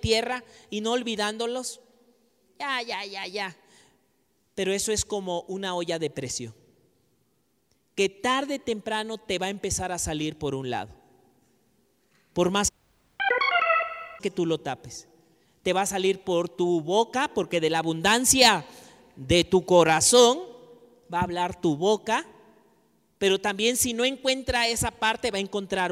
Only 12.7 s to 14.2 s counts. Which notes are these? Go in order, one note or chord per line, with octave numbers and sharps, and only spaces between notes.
G5
B4
C#6
F5
E5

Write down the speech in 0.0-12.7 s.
tierra y no olvidándolos, ya, ya, ya, ya. Pero eso es como una olla de presión, que tarde o temprano te va a empezar a salir por un lado, por más